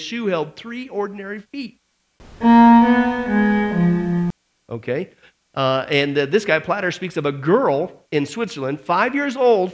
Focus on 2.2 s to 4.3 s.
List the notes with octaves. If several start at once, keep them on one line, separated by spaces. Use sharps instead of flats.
A#3
B3
G#3
F3